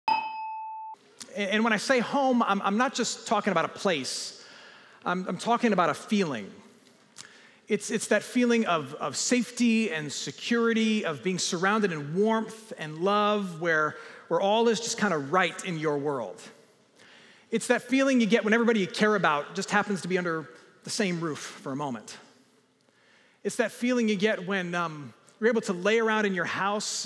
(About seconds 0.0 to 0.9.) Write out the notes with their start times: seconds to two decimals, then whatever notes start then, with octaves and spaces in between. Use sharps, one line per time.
0.08 A5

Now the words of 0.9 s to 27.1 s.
And when I say home, I'm, not just talking about a place, I'm, I'm talking about a feeling. It's, it's that feeling of, of safety and security, of being surrounded in warmth and love, where, where all is just kind of right in your world. It's that feeling you get when everybody you care about just happens to be under the same roof for a moment. It's that feeling you get when um, you're able to lay around in your house